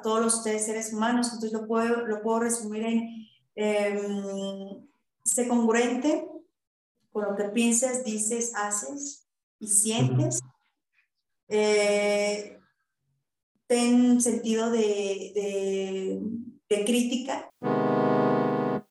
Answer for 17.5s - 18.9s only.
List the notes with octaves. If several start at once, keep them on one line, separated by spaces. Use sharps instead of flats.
C3 D#3 G#3 B3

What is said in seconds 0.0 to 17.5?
todos los seres humanos. Entonces lo puedo, lo puedo resumir en eh, sé congruente con lo que piensas, dices, haces y sientes. Eh, ten sentido de, de, de, crítica,